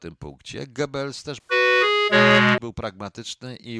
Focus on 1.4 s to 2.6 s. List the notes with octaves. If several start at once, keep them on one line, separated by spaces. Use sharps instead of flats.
F#4 B4
G#4
B2 G#3 G#4 C#5